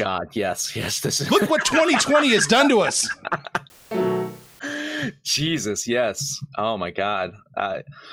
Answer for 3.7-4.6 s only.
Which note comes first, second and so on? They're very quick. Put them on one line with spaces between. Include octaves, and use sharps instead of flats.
A3 F#3 D#3 B2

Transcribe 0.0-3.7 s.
Oh. God, yes, yes. This is Look what 2020 has done to us.